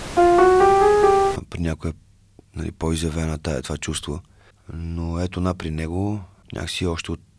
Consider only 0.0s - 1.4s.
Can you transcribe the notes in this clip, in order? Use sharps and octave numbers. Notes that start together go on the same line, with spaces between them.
F4
F#4
G4
G#4
G4